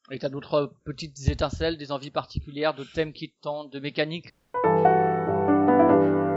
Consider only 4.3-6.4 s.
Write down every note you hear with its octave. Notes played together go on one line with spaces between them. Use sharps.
B4
G2 E3 G3 A4
F#4
G2 E3 G3
D4
B3
E4
G2 E3 G3 D4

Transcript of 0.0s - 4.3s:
Et t'as d'autres petites étincelles, des envies particulières, de thèmes qui te tentent, de mécaniques